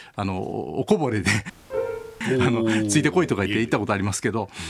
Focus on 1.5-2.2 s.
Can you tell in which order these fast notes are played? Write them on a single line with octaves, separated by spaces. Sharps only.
C5 A4 A#4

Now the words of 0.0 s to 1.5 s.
あの、おこぼれで、